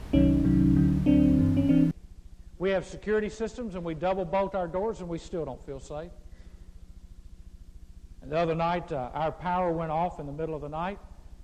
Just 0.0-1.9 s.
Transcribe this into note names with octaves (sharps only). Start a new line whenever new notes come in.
C2 C3 D#3 F#3 C#4 D#4
C2 C3 D#3 F#3
D2 D3 F#3
D2 D3 F#3 C4 D4
G2 E3
C#4
E3 C4 D4